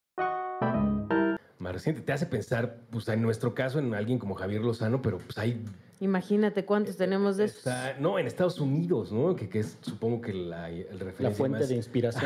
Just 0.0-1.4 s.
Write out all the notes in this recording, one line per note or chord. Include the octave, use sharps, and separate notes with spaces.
F#4 D#5 F#5 C#6
B2 A3 D5 E5 G5 B5
C#2 G#2 D#5
G3 E4 A#4 A5 F6 G6